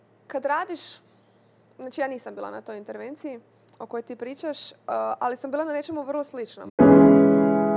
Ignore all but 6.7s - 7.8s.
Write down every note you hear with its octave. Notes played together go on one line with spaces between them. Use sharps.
E3 G#3 C#4 G#4 B4